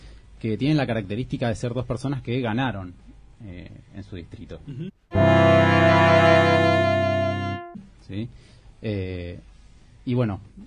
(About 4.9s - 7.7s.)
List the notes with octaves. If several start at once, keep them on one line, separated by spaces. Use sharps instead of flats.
G2 C3 E3 F4 E5